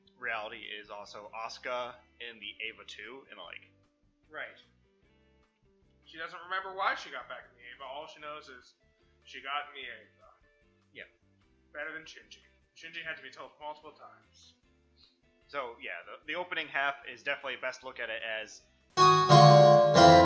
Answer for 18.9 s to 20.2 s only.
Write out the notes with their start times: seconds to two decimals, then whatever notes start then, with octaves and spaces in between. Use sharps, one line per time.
18.97 F#4 G#5 D#6
19.29 D3 G#3 F4 C#6
19.94 F2 E3 C4 F4 B5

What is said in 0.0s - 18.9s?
reality is also Asuka in the Eva 2, and like, Right. She doesn't remember why she got back in the Eva. All she knows is she got in the Eva. Yep. Better than Shinji. Shinji had to be told multiple times. So yeah, the, the opening half is definitely best look at it as